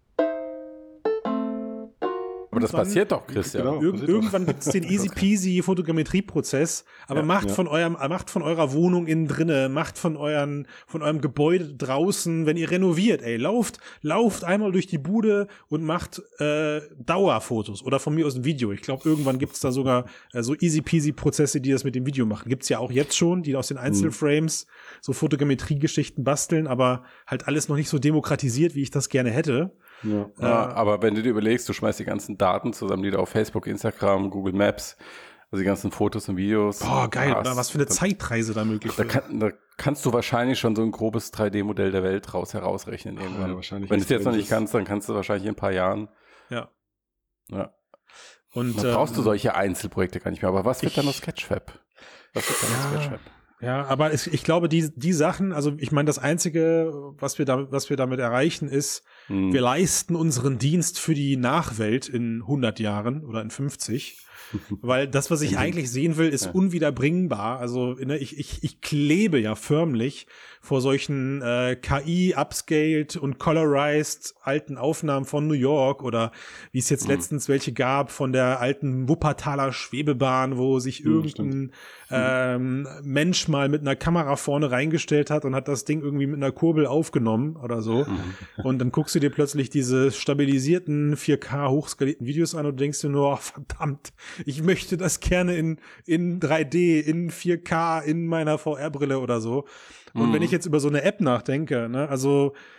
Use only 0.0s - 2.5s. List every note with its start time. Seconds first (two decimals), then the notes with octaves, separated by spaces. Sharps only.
0.19 D#4 C5 E5
1.05 A4
1.25 A3 C4
2.02 F4 F#4 A#4